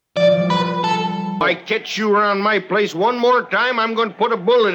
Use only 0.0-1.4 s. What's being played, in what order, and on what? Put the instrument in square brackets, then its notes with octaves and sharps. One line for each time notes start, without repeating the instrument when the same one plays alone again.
[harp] F3 [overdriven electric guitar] D5
[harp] F3
G3
[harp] G3 [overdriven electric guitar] B4
[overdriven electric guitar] A4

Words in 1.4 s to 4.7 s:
I catch you around my place one more time, I'm going to put a bullet